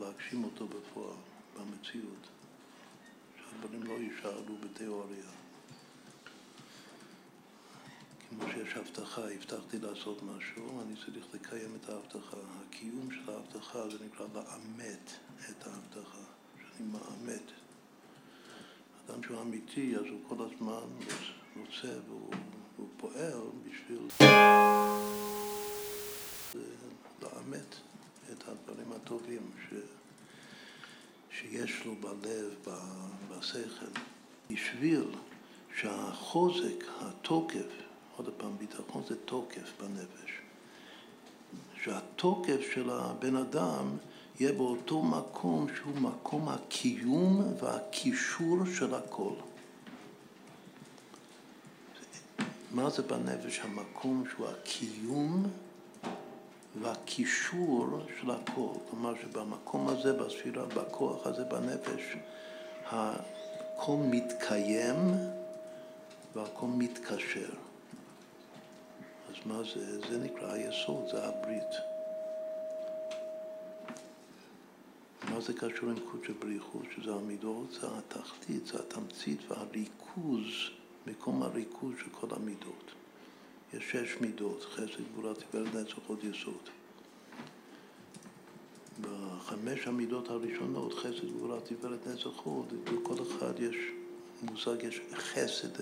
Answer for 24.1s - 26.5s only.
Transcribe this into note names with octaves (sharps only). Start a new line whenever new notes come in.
G#3 C5 D5 G#5